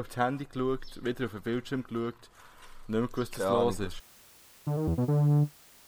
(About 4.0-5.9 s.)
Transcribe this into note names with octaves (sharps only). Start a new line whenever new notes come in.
D3
D#3
E2
B2
D3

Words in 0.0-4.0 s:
auf das Handy geschaut, wieder auf den Bildschirm geschaut, nicht mehr gewusst, was Ahnung, los was ist.